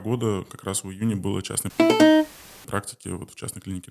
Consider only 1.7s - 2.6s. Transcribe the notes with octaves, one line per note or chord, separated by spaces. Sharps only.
E4
A4
D#4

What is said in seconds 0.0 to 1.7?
года как раз в июне было частной